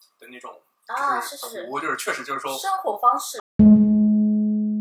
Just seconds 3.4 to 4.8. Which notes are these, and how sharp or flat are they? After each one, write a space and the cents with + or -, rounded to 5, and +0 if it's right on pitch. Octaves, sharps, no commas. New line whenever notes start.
G#3 +35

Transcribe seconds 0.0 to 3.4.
的那种，啊，就是是是图，就是确实就是说，生活方式。